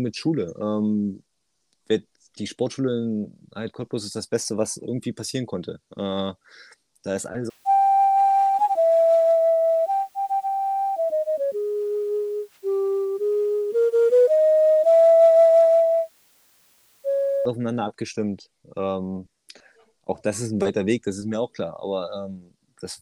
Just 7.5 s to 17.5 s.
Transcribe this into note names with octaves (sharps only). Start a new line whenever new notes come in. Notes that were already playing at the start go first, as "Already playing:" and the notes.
G5
G#5
G5
E5
G5
G5
G5
G5
E5
D#5
D#5
C#5
G#4
G4
G#4
A#4
A#4
B4
D#5
E5
C#5